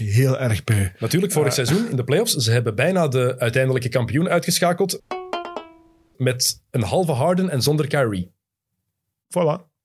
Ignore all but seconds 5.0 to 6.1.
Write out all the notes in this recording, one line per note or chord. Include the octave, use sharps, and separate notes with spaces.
F#4
F4
F4
E4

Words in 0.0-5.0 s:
heel erg beu. Natuurlijk, vorig seizoen in de playoffs, ze hebben bijna de uiteindelijke kampioen uitgeschakeld